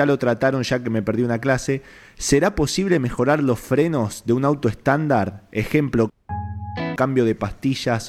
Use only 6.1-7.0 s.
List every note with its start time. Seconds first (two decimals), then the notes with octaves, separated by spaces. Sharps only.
6.29 F2 G#2 G#3 G#5
6.77 E3 B3 C#4 E4